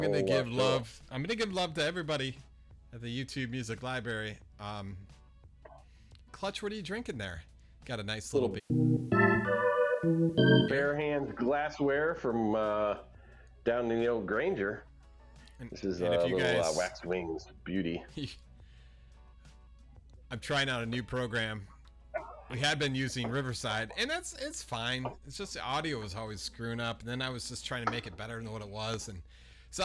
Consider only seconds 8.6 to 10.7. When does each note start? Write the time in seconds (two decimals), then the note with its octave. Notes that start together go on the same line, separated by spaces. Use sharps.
8.70 B2 D#3
9.12 A2 G3 F4 E5 A5
9.45 B4 D5
10.03 E3
10.38 C3 F#3 A3 D#4 G6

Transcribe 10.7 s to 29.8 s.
beer. bare hands glassware from uh, down in the old Granger. And- This is uh, little uh, guys- wax wings beauty. I'm trying out a new program. We had been using Riverside, and that's it's fine. It's just the audio was always screwing up, and then I was just trying to make it better than what it was, and so